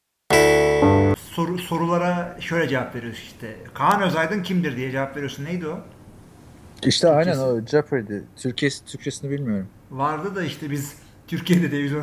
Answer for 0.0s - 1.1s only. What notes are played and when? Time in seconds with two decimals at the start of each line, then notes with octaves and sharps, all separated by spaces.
0.31 D2 E4
0.82 G2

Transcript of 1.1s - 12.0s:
soru sorulara şöyle cevap veriyorsun işte. Kaan Özaydın kimdir diye cevap veriyorsun. Neydi o? İşte Türkçesi. aynen o Jeopardy. Türkçesi, Türkçesini bilmiyorum. Vardı da işte biz Türkiye'de televizyon